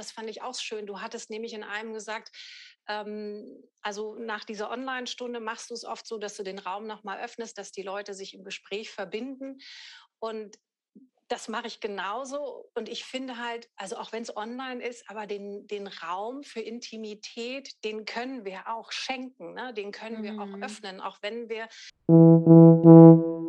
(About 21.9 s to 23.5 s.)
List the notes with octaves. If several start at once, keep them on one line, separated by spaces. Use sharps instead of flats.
E3
E3
E3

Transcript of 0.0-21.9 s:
Das fand ich auch schön. Du hattest nämlich in einem gesagt, ähm, also nach dieser Online-Stunde machst du es oft so, dass du den Raum nochmal öffnest, dass die Leute sich im Gespräch verbinden. Und das mache ich genauso. Und ich finde halt, also auch wenn es online ist, aber den, den Raum für Intimität, den können wir auch schenken, ne? den können mhm. wir auch mhm. öffnen, auch wenn wir